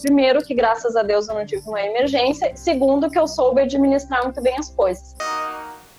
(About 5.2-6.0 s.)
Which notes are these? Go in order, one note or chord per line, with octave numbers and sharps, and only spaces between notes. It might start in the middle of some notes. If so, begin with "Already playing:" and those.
Already playing: A#3 D#4 F#4 D#5